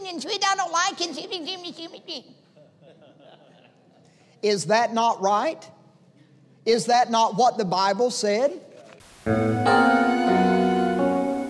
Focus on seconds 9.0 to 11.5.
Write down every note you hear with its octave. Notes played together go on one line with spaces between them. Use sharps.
A2 B3 F#5
A#3 C4 F4 G#4 A#4 D5 F#6
F#2
D#2 C#4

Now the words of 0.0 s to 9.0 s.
and sweet, I don't like it. Is that not right? Is that not what the Bible said?